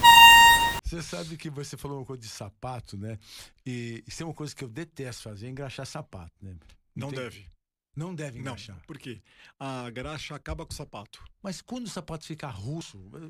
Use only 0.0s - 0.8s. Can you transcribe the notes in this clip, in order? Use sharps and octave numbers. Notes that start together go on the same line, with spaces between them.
A#5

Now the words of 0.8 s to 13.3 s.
Você sabe que você falou uma coisa de sapato, né? E isso é uma coisa que eu detesto fazer, é engraxar sapato, né? não tem- deve. Não deve Não, engraxar. por quê? A graxa acaba com o sapato. Mas quando o sapato fica russo,